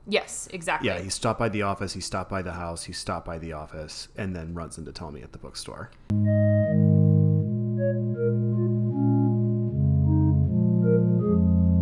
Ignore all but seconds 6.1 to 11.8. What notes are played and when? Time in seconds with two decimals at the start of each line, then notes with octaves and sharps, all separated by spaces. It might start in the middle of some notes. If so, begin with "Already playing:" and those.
Already playing: G#2 G#3
6.26 D#5
6.65 G#2 D#3 G#3
7.40 A#2 G#3
7.79 C#5
8.16 A#2 G#3 A#4
8.54 F4
8.93 A#2 G#3 C#4
9.69 F2 C#3 G#3
10.06 D#4
10.44 A#2 F3 G#3
10.84 A#4
11.21 F2 F3 G#3 G#4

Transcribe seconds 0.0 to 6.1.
yes exactly Yeah, he stopped by the office, he stopped by the house, he stopped by the office, and then runs into Tommy at the bookstore.